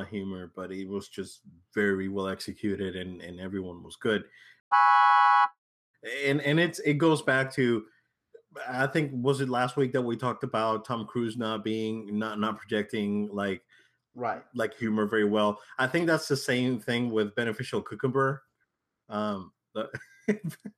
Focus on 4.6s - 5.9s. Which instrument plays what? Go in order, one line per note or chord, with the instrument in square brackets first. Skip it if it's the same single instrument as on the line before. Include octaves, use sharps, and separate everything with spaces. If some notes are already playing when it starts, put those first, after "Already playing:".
[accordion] G#5 B5 C#6 E6 F#6